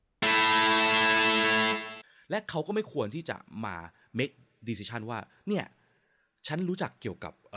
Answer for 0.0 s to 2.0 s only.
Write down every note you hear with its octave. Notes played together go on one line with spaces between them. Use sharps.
A3 E4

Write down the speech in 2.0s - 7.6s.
และเขาก็ไม่ควรที่จะมา make decision ว่าเนี่ย ฉันรู้จักเกี่ยวกับ